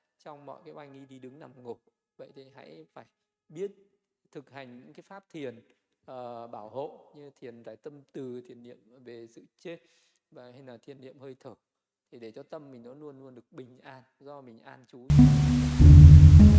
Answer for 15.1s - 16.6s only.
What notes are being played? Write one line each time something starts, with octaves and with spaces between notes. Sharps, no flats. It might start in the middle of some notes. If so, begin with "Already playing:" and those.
Already playing: D2 D3
B3
F1 D#2 D3
G#3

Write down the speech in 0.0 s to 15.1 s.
trong mọi cái oanh nghi đi đứng nằm ngủ. Vậy thì hãy phải biết thực hành những cái pháp thiền uh, bảo hộ như thiền giải tâm từ thiền niệm về sự chết và hay là thiền niệm hơi thở thì để cho tâm mình nó luôn luôn được bình an do mình an trú